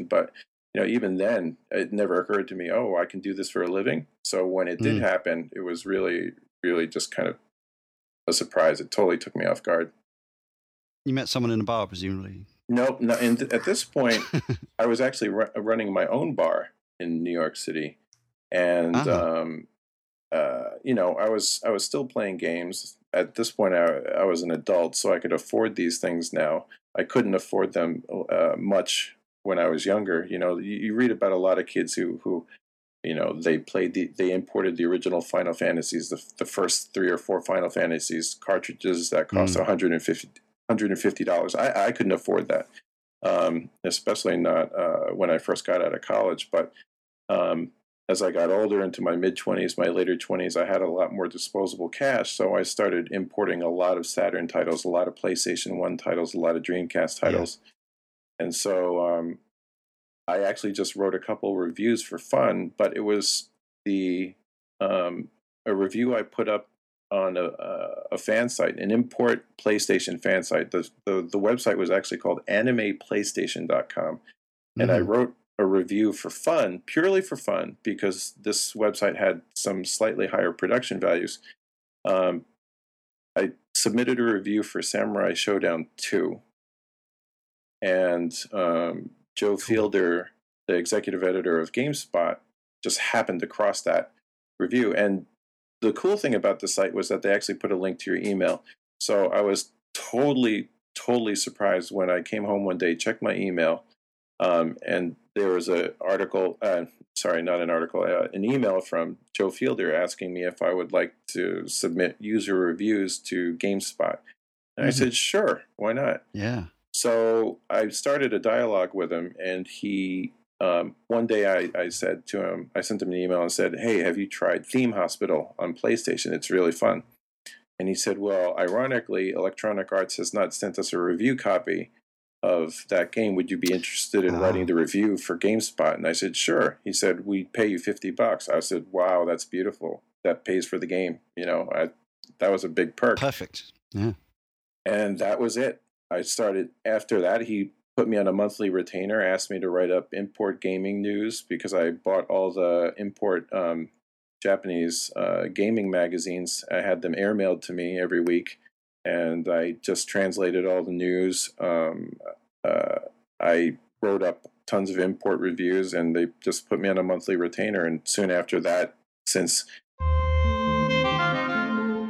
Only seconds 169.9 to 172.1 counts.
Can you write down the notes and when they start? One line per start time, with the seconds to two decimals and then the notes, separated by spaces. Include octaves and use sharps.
170.00 D#2 C5
170.23 D#2
170.44 A3
170.67 D#3
170.88 C4 C5
171.04 G4
171.11 D#3
171.18 F4
171.33 C4 D#4
171.48 F4
171.55 A3
171.78 A4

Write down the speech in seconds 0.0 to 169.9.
But you know, even then, it never occurred to me, oh, I can do this for a living. So when it did mm. happen, it was really really just kind of a surprise. It totally took me off guard. You met someone in a bar, presumably. Nope. No, and th- at this point, I was actually ru- running my own bar in New York City, and Ah. um, uh, you know, I was I was still playing games. At this point, I, I was an adult, so I could afford these things now. I couldn't afford them uh, much when I was younger. You know, you, you read about a lot of kids who who you know they played the they imported the original Final Fantasies, the the first three or four Final Fantasies cartridges that cost Mm. 150 150 dollars. I, I couldn't afford that, um, especially not uh, when I first got out of college. But um, as I got older into my mid 20s, my later 20s, I had a lot more disposable cash. So I started importing a lot of Saturn titles, a lot of PlayStation 1 titles, a lot of Dreamcast titles. And so um, I actually just wrote a couple reviews for fun, but it was the um, a review I put up on a, a, fan site, an import PlayStation fan site. The, the, the website was actually called animeplaystation.com and I Mhm. wrote a review for fun, purely for fun, because this website had some slightly higher production values. Um, I submitted a review for Samurai Showdown 2, and um, Joe Fielder, the executive editor of GameSpot, just happened to cross that review. And the cool thing about the site was that they actually put a link to your email. So I was totally, totally surprised when I came home one day, checked my email, um, and there was an article, uh, sorry, not an article, uh, an email from Joe Fielder asking me if I would like to submit user reviews to GameSpot. And I Mhm. said, sure, why not? Yeah. So I started a dialogue with him, and he, um, one day I, I said to him, I sent him an email and said, Hey, have you tried Theme Hospital on PlayStation? It's really fun. And he said, Well, ironically, Electronic Arts has not sent us a review copy of that game. Would you be interested in writing the review for GameSpot? And I said, Sure. He said, We pay you 50 bucks. I said, Wow, that's beautiful. That pays for the game. You know, I, that was a big perk Perfect. Yeah. and that was it. I started after that. He put me on a monthly retainer, asked me to write up import gaming news because I bought all the import um, Japanese uh, gaming magazines. I had them airmailed to me every week, and I just translated all the news. Um, uh, I wrote up tons of import reviews, and they just put me on a monthly retainer. And soon after that, since